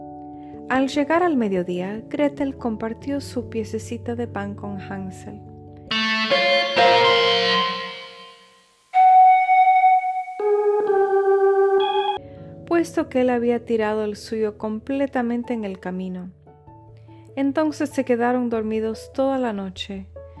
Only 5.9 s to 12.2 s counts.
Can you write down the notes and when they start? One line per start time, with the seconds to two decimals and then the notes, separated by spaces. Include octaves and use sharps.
5.91 A3
6.31 F4 C#5
6.77 A#2 A#4 C5 F5
7.04 F#3 C6
8.94 F#5
10.40 G#4
10.87 G4
11.80 G#5